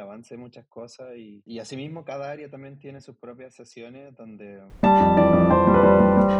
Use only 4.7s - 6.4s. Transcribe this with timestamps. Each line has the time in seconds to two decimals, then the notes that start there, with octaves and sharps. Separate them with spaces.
4.83 G3 A5
5.00 F2
5.17 E3 D5
5.33 F2
5.50 F2 C5
5.67 G3
5.74 B4
5.83 G3 C5
6.00 G3
6.17 G3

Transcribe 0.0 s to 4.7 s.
avance de muchas cosas y, y asimismo cada área también tiene sus propias sesiones donde,